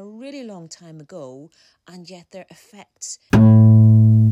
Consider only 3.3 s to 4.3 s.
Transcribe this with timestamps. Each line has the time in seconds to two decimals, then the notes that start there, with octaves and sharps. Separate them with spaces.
3.33 A2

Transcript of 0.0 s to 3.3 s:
a really long time ago, and yet their effects